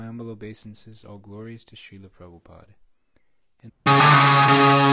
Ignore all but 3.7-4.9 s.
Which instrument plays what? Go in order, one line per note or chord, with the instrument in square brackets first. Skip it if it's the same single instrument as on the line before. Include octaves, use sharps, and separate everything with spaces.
[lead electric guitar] C#3
D3
C#3
C#3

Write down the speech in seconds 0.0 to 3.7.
humble obeisances, all glories to Srila Prabhupada. In